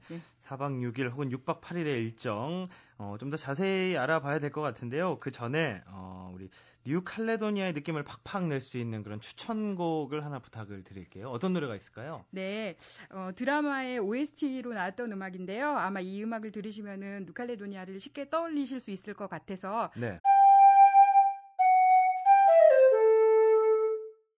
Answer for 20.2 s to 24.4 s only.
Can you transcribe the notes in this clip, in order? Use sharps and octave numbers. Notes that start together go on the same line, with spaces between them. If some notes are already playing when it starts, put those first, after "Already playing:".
G5
F#5
G5
E5
D#5
C5
A4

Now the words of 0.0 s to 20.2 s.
네. 4박 6일 혹은 6박 8일의 일정 어, 좀 더 자세히 알아봐야 될 것 같은데요. 그 전에 어, 우리 뉴칼레도니아의 느낌을 팍팍 낼 수 있는 그런 추천곡을 하나 부탁을 드릴게요. 어떤 노래가 있을까요? 네, 어, 드라마의 OST로 나왔던 음악인데요. 아마 이 음악을 들으시면은 누칼레도니아를 쉽게 떠올리실 수 있을 것 같아서 네.